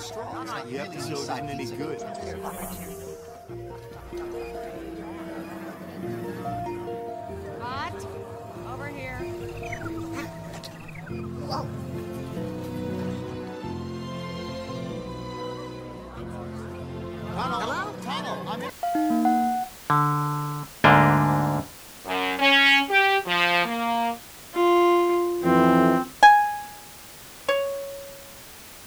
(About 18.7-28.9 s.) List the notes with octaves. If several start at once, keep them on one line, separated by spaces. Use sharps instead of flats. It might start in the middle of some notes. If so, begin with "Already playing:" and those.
F5
D#4
A#3
F#5
D3
D2 G#2 D3 A#3 D4 D#5
F#2
C#4
G4
F3
A#3
F4
F2 A2 E3 C4
G#5
C#5